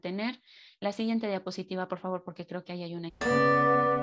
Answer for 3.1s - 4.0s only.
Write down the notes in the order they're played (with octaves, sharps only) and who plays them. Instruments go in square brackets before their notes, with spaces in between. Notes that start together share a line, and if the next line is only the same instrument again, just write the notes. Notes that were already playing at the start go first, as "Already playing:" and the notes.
[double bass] C#3 B3 [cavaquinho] D5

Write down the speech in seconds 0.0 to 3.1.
tener, la siguiente diapositiva, por favor, porque creo que ahí hay una